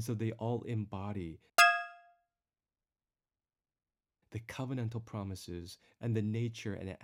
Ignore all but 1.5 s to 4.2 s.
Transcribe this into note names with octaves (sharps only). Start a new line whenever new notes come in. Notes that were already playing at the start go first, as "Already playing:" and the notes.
F5 D#6 G#6 E7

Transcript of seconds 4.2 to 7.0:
the covenantal promises and the nature and the